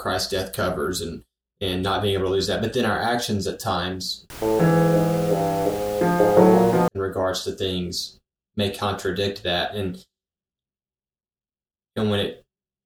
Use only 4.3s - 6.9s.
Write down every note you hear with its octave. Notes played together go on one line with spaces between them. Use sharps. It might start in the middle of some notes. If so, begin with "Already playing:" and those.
A2
G#2 E3
G#2
G2
G#2
F3
G#2
A2 F#3
A#2
B2 F3